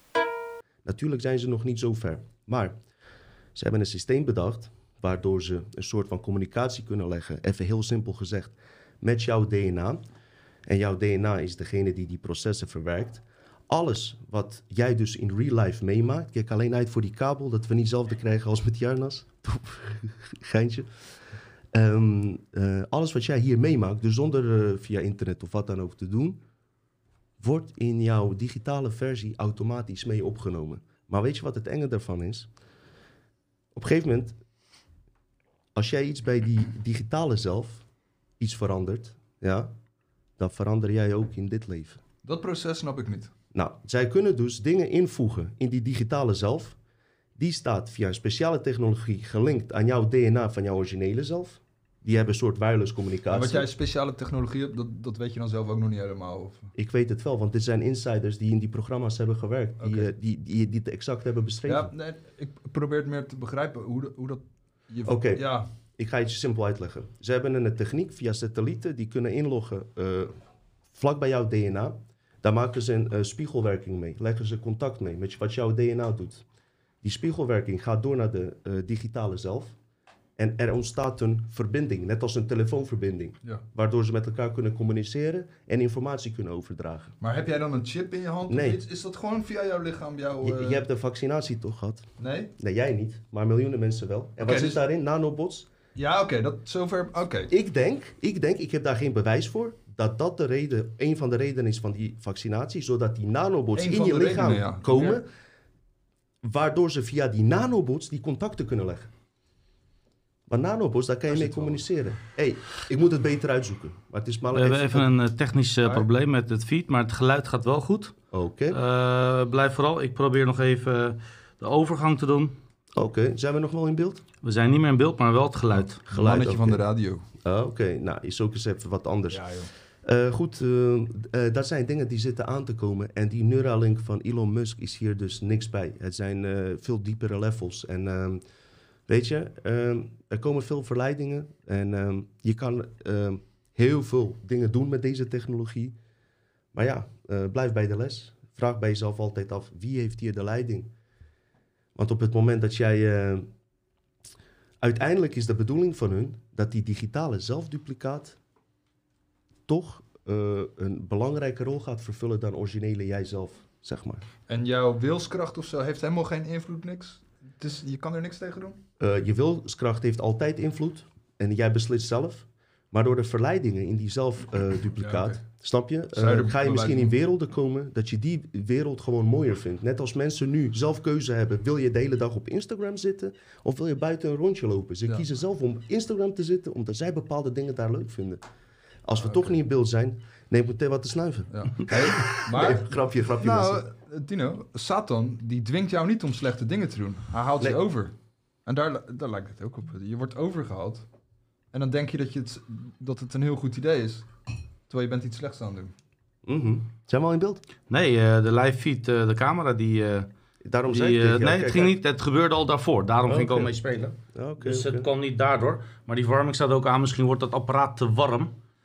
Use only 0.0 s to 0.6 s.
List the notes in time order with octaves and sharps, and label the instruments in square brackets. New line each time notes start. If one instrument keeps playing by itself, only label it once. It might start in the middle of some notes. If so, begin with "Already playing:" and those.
[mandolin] E4 [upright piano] A#4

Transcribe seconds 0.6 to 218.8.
Natuurlijk zijn ze nog niet zo ver. Maar ze hebben een systeem bedacht waardoor ze een soort van communicatie kunnen leggen. Even heel simpel gezegd. Met jouw DNA. En jouw DNA is degene die die processen verwerkt. Alles wat jij dus in real life meemaakt. Kijk alleen uit voor die kabel, dat we niet hetzelfde krijgen als met Jarnas. Geintje. Ehm, eh, alles wat jij hier meemaakt, dus zonder eh, via internet of wat dan ook te doen, wordt in jouw digitale versie automatisch mee opgenomen. Maar weet je wat het enge daarvan is? Op een gegeven moment, als jij iets bij die digitale zelf, iets verandert, ja, dan verander jij ook in dit leven. Dat proces snap ik niet. Nou, zij kunnen dus dingen invoegen in die digitale zelf. Die staat via een speciale technologie gelinkt aan jouw DNA van jouw originele zelf. Die hebben een soort wireless Maar communicatie. wat jij speciale technologie hebt, dat, dat weet je dan zelf ook nog niet helemaal. Of... Ik weet het wel, want dit zijn insiders die in die programma's hebben gewerkt. Die, eh, die, die, die het exact hebben beschreven. Ja, nee, ik probeer het meer te begrijpen hoe, de- hoe dat... je- Oké. Ja, Ik ga het je simpel uitleggen. Ze hebben een techniek via satellieten die kunnen inloggen eh, vlak bij jouw DNA. Daar maken ze een eh, spiegelwerking mee. Leggen ze contact mee met wat jouw DNA doet. Die spiegelwerking gaat door naar de eh, digitale zelf. En er ontstaat een verbinding, net als een telefoonverbinding. Ja. Waardoor ze met elkaar kunnen communiceren en informatie kunnen overdragen. Maar heb jij dan een chip in je hand? Nee. Of iets? Is dat gewoon via jouw lichaam? Jouw, Je, eh, je hebt de vaccinatie toch gehad? Nee? Nee, jij niet, maar miljoenen mensen wel. En wat zit dus- daarin? Nanobots? Ja, oké. dat zover. Oké. Ik denk, ik denk, ik heb daar geen bewijs voor, dat dat de reden, een van de redenen is van die vaccinatie, zodat die nanobots in je lichaam redenen, ja. komen, waardoor ze via die nanobots die contacten kunnen leggen. Maar nanobots, daar kan je mee communiceren. hey, ik moet het beter uitzoeken. Maar het is maar We hebben even een eh, technisch eh, probleem met het feed, maar het geluid gaat wel goed. Oké, Eh, blijf vooral. Ik probeer nog even de overgang te doen. Oké. Zijn we nog wel in beeld? We zijn niet meer in beeld, maar wel het geluid. Geluid, Mannetje van de radio. Ah, Oké, nou, is ook eens even wat anders. Ja, joh. Eh, goed, eh, eh, dat zijn dingen die zitten aan te komen. En die Neuralink van Elon Musk is hier dus niks bij. Het zijn eh, veel diepere levels. En ehm, weet je, ehm, er komen veel verleidingen. En ehm, je kan ehm, heel veel dingen doen met deze technologie. Maar ja, eh, blijf bij de les. Vraag bij jezelf altijd af, wie heeft hier de leiding? Want op het moment dat jij... eh, uiteindelijk is de bedoeling van hun dat die digitale zelfduplicaat toch eh, een belangrijke rol gaat vervullen dan originele jijzelf, zeg maar. En jouw wilskracht of zo heeft helemaal geen invloed, niks? Dus je kan er niks tegen doen? Eh, je wilskracht heeft altijd invloed en jij beslist zelf. Maar door de verleidingen in die zelfduplicaat, Ja, snap je, eh, ga je misschien in werelden komen dat je die wereld gewoon mooier vindt. Net als mensen nu zelf keuze hebben, wil je de hele dag op Instagram zitten of wil je buiten een rondje lopen? Ze Ja. kiezen zelf om Instagram te zitten omdat zij bepaalde dingen daar leuk vinden. Als we Ah, toch niet in beeld zijn, neem meteen wat te snuiven. Ja. Hey, maar, Nee, grapje, grapje. nou, eh, Dino, Satan, die dwingt jou niet om slechte dingen te doen. Hij haalt je over. En daar, daar lijkt het ook op. Je wordt overgehaald. En dan denk je dat, je het, dat het een heel goed idee is. Terwijl je bent iets slechts aan het doen. Mhm. Zijn we al in beeld? Nee, eh, de live feed, eh, de camera, die... eh, Daarom die zei ik nee, het ging kijk. niet. Het gebeurde al daarvoor. Daarom ging ik al mee spelen. Oké, dus het kwam niet daardoor. Maar die verwarming staat ook aan. Misschien wordt dat apparaat te warm.